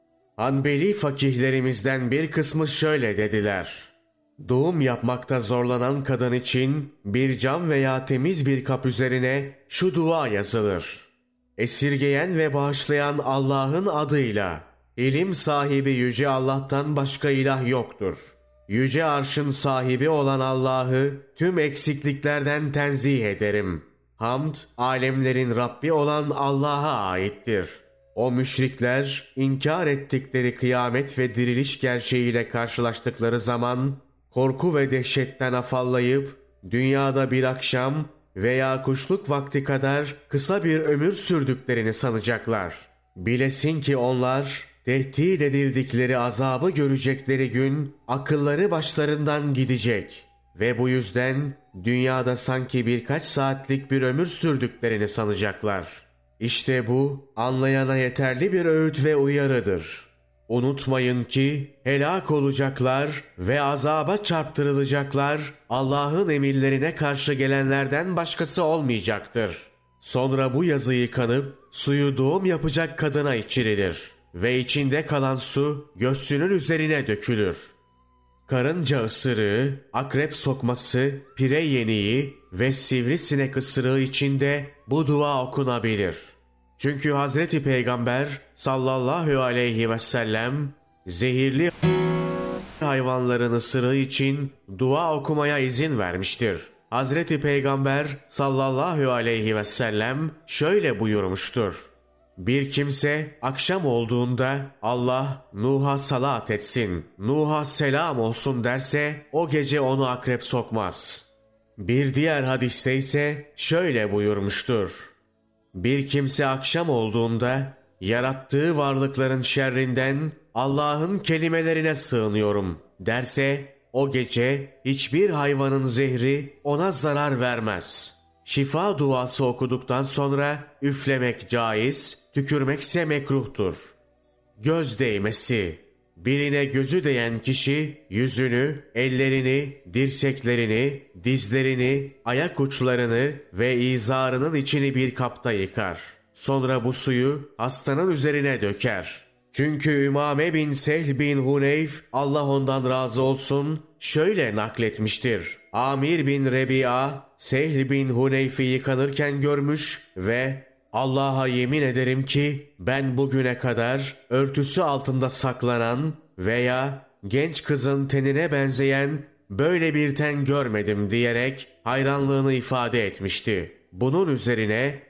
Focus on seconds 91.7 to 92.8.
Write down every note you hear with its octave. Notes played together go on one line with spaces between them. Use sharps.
E3 F#3 B3 C#4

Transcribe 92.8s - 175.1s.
hayvanların ısırığı için dua okumaya izin vermiştir. Hazreti Peygamber sallallahu aleyhi ve sellem şöyle buyurmuştur. Bir kimse akşam olduğunda Allah Nuh'a salat etsin, Nuh'a selam olsun derse o gece onu akrep sokmaz. Bir diğer hadiste ise şöyle buyurmuştur. Bir kimse akşam olduğunda yarattığı varlıkların şerrinden Allah'ın kelimelerine sığınıyorum derse o gece hiçbir hayvanın zehri ona zarar vermez. Şifa duası okuduktan sonra üflemek caiz, tükürmekse mekruhtur. Göz değmesi Birine gözü değen kişi yüzünü, ellerini, dirseklerini, dizlerini, ayak uçlarını ve izarının içini bir kapta yıkar. Sonra bu suyu hastanın üzerine döker. Çünkü Ümame bin Sehl bin Huneyf Allah ondan razı olsun şöyle nakletmiştir. Amir bin Rebi'a Sehl bin Huneyf'i yıkanırken görmüş ve Allah'a yemin ederim ki ben bugüne kadar örtüsü altında saklanan veya genç kızın tenine benzeyen böyle bir ten görmedim diyerek hayranlığını ifade etmişti. Bunun üzerine